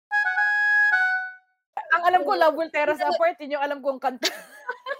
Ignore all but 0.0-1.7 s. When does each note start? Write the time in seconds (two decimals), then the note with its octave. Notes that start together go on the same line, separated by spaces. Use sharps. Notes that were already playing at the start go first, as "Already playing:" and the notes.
0.12 G#5
0.25 F#5
0.37 G#5
0.92 F#5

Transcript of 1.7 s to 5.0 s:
Ang alam ko, love will tear us apart. Yun yung alam kong kanta.